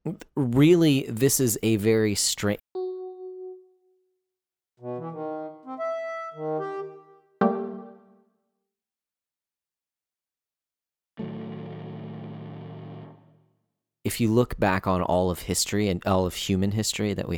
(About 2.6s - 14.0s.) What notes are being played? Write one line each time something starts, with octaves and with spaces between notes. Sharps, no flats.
F#4
B2
E3
D#3
C4
E5
D#3
G4
G3 A3 A#3 G4
A2 D#3 F#3 A3